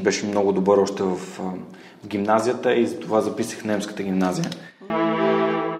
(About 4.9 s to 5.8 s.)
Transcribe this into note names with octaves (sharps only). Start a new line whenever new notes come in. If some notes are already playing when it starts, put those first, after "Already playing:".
Already playing: E3 A3 E4
G4